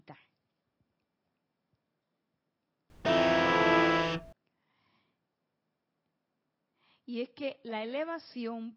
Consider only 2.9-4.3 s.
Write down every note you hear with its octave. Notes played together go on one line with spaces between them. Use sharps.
F2 E3 D#4 E4 E5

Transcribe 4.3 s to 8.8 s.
Y es que la elevación,